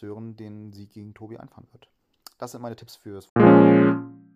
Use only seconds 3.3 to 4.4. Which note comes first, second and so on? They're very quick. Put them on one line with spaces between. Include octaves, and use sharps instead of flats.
A#2 G#3 F3 C#4